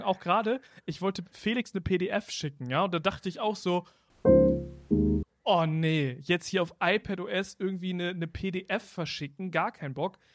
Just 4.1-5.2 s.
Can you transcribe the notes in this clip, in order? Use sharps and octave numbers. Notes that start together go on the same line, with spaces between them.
C#2 C#3 F3 A#3 D#4 C5
D#2 D#3 G#3 D#4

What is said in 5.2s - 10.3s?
oh nee, jetzt hier auf iPadOS irgendwie eine, eine PDF verschicken, gar kein Bock.